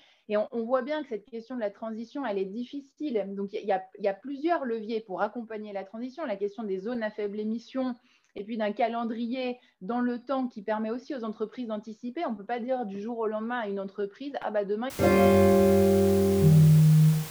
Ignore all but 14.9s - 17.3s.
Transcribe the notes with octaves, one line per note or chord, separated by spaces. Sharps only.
F#2 G3 C#4 F4
F#2
D#3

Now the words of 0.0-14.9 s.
Et on, voit bien que cette question de la transition, elle est difficile. Donc, il y, a, plusieurs leviers pour accompagner la transition. La question des zones à faible émission et puis d'un calendrier dans le temps qui permet aussi aux entreprises d'anticiper. On ne peut pas dire du jour au lendemain à une entreprise Ah, bah demain,